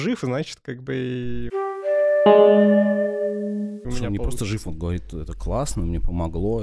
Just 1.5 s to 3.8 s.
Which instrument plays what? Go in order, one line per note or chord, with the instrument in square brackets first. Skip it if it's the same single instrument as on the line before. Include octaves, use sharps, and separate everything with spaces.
[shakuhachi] G4
D5
[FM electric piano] G#3